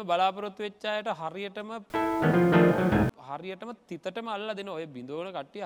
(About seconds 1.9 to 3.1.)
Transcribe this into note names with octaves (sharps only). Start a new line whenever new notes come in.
E4 A4 E5
D#3 E3 G#3 B3 C#4
F3 F4
D#3 F3 A3 D4 F4 G#4
F#3
C2 G#2 A3 G#5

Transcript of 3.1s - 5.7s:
හරියටම තිතටම අල්ල දෙන ඔය බිඳෝන කට්ටිය